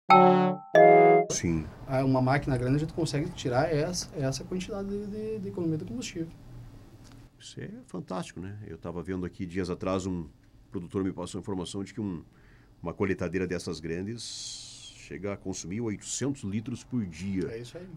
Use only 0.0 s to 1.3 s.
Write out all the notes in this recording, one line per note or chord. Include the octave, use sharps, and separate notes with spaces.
D3 F#3 G5 A5 E6
E3 F#3 G#4 D#5 F5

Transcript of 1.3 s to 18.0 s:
Sim. Ah, uma máquina grande a gente consegue tirar essa, essa quantidade de, de, de economia de combustível. Isso é fantástico, né? Eu estava vendo aqui dias atrás um produtor me passou a informação de que um, uma coletadeira dessas grandes chega a consumir 800 litros por dia, É isso aí.